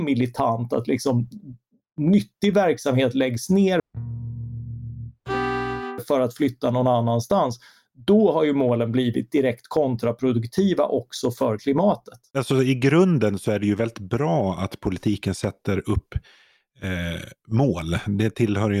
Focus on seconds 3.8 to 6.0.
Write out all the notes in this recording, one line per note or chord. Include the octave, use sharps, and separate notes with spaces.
D1 A#2
B1 B3 D4 G4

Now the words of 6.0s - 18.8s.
för att flytta någon annanstans, då har ju målen blivit direkt kontraproduktiva också för klimatet. Alltså i grunden så är det ju väldigt bra att politiken sätter upp eh, mål. Det tillhör ju